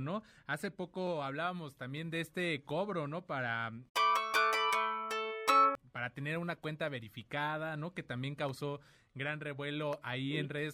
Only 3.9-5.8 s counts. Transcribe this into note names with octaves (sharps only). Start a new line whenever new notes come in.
A3 B5 D6
C#6 E6
A3 D6 F#6
B5 D6
A3
A4
C#4 C#6 E6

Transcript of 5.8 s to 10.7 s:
para tener una cuenta verificada, ¿no? Que también causó gran revuelo ahí en redes